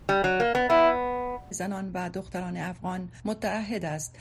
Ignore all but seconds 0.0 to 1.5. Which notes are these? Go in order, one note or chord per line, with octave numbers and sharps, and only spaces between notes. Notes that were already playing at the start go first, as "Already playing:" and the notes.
G3
F#3
A#3
B3
B3 E4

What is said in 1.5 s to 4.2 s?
زنان و دختران افغان متعهد است.